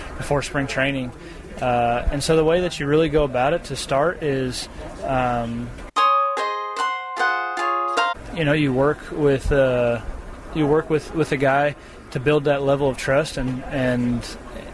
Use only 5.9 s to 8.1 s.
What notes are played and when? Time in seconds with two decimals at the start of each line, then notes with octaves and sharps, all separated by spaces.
5.96 C#5 G#5 C6 D#6
6.37 G#4 C5 D#5
6.76 C5 F#5 C6
7.17 F4 G#4 C5 F#5
7.57 F4 G#4 C#5
7.97 C5 F5 A#5